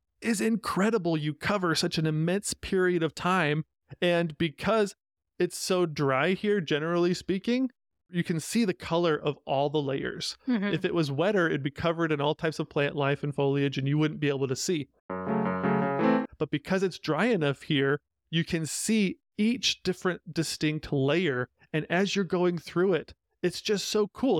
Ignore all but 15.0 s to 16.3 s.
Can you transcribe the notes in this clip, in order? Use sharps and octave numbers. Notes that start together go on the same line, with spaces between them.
F#2
C#3 F#3 A3
F#2
C#3 F#3 A3
C#3
E3 A3 C4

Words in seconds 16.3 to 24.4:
But because it's dry enough here, you can see each different distinct layer. And as you're going through it, it's just so cool.